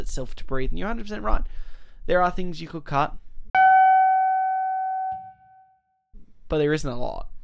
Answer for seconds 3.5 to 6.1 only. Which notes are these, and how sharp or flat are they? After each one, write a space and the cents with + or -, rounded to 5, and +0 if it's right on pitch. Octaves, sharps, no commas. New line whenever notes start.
F#5 +40